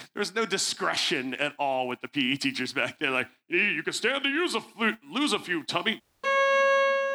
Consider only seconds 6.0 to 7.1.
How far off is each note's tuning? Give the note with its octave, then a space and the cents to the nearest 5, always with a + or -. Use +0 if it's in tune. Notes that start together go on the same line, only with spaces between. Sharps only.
C#5 -20